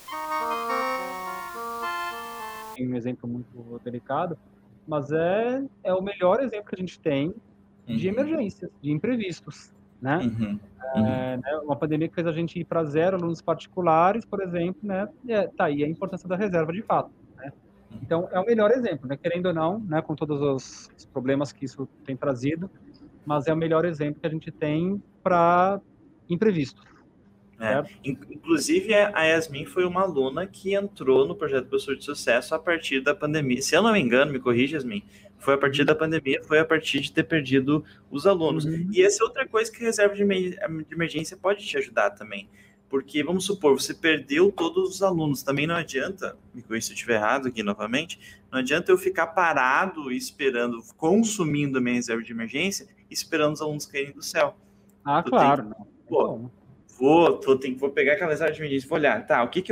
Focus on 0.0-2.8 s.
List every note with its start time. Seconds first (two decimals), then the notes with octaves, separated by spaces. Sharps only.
0.08 C6
0.12 D#4 A#5 C#6
0.30 A#5 C#6
0.40 A#3
0.50 C6 D#6
0.69 C4 A#5 C#6
0.98 F#3
1.26 F4
1.54 A#3
1.82 F4 A5 C6
2.11 A#3
2.39 A3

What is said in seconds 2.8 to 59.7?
E um exemplo muito delicado, mas é, é o melhor exemplo que a gente tem de uhum. emergências, de imprevistos, né? Uhum. É, né? Uma pandemia que fez a gente ir para zero alunos particulares, por exemplo, né? É, tá aí a importância da reserva de fato. Então, é o melhor exemplo, né? querendo ou não, né, com todos os, problemas que isso tem trazido, mas é o melhor exemplo que a gente tem para imprevisto. É. Inclusive, a Yasmin foi uma aluna que entrou no projeto Professor de Sucesso a partir da pandemia. Se eu não me engano, me corrija, Yasmin, foi a partir da pandemia, foi a partir de ter perdido os alunos. Uhum. E essa é outra coisa que a reserva de emergência pode te ajudar também. Porque, vamos supor, você perdeu todos os alunos. Também não adianta, me corrija se eu estiver errado aqui novamente, não adianta eu ficar parado esperando, consumindo a minha reserva de emergência, esperando os alunos caírem do céu. Ah, eu claro. Tenho, pô, vou, vou, tem, vou pegar aquela reserva de emergência, vou olhar, tá, o que, que